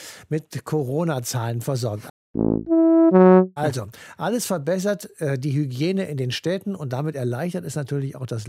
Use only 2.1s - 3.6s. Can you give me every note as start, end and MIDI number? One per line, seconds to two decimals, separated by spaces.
2.35 2.56 33
2.69 3.08 64
3.11 3.39 54